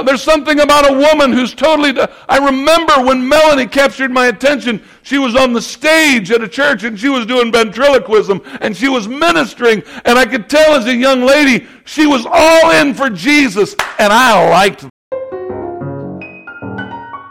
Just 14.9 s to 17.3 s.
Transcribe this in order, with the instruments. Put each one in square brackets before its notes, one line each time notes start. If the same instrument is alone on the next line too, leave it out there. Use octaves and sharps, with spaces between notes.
[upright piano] C5
F#4
C#2
F4
C#3
F#1
D#7
F6
D#1
F#6
A#5
C#6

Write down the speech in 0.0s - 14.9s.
there's something about a woman who's totally. I remember when Melanie captured my attention. She was on the stage at a church and she was doing ventriloquism and she was ministering, and I could tell as a young lady she was all in for Jesus, and I liked